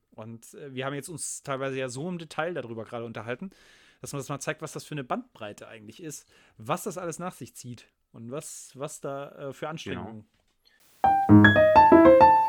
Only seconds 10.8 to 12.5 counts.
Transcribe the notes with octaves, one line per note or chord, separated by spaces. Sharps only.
G5
G#2
G#6
D#5
A5
E4
C5
A5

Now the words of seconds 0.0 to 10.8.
Und äh, wir haben jetzt uns teilweise ja so im Detail darüber gerade unterhalten dass man das mal zeigt, was das für eine Bandbreite eigentlich ist, was das alles nach sich zieht und was, was da äh, für Anstrengungen genau.